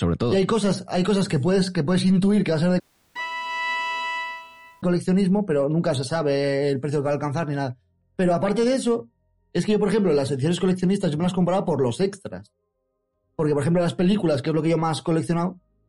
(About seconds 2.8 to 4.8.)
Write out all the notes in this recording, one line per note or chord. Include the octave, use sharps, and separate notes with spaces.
E5 B5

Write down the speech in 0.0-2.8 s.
sobre todo. y hay cosas, hay cosas que puedes, que puedes intuir que va a ser de